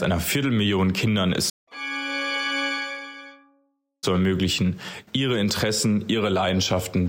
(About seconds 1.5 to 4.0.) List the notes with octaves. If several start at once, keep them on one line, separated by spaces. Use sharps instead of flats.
C#4 D6 F#6 G#6 C#7 D7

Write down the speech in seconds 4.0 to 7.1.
zu ermöglichen, ihre Interessen, ihre Leidenschaften